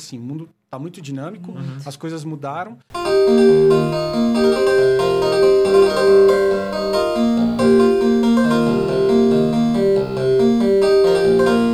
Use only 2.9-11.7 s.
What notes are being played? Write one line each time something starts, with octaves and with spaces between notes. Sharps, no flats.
F4
D#4 G4
A#3
G4
D#2
D#3 F4
D#4
A#3
D#4 G4
A#4
C4 G4
G4 C5
C3
F3 F4 A#4
D#4 A#4
G4
C4
G2 G4
F4
G4
D#4 A#4
G4 C5
G2
G3 C5 F5
G2
D#4
F4 A#4 D#5
A#3
A#1
A#2 G4 C5
F4
A#3
A#3 A#4
C5
D#3
F4 A#4
C2
C3
A#3
D#3
A#3
G3
C2
C3
A#3
G3
D#4 G4
F3 A#4
G4
A#1
C5
A#2 F4 A#4